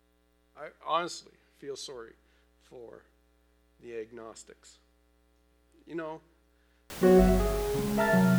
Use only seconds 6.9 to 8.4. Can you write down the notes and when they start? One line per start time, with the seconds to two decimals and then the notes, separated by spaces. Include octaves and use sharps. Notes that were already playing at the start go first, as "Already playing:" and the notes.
7.01 F#3 B3 F#4 C#5 F#5
7.18 G1 E5
7.40 G#4
7.74 C#3 G#3
7.97 A#4 E5 A5 A#5 F6 A6
8.13 C3 F#3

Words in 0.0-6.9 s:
I honestly feel sorry for the agnostics. You know,